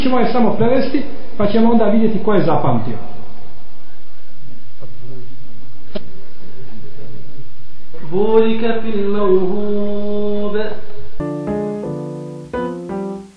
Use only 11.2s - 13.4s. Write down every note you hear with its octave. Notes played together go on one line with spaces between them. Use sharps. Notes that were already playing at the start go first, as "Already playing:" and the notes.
Already playing: D3 F3 D4
G#3 G#4
D3 F3 B3 D4
F3 B3 C4 B4
G3 G4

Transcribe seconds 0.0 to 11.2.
ćemo je samo prevesti pa ćemo onda vidjeti ko je zapamtio. بورك في الموهوب